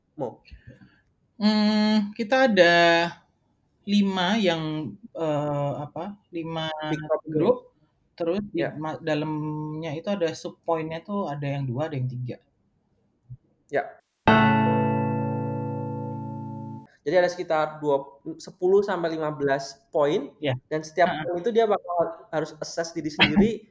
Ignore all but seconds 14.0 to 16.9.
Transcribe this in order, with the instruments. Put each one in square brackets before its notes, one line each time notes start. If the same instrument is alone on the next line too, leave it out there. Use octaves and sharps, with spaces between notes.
[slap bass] A2 C#3 [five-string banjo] A3 [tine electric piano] F#5 E6 F#6 [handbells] A5
[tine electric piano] B4